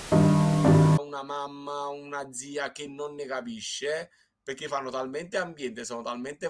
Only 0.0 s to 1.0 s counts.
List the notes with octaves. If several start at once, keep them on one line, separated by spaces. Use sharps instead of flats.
G2 D#3 G3 D#5
G2 D#3 G3 D5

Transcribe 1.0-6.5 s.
una mamma, una zia che non ne capisce perché fanno talmente ambiente, sono talmente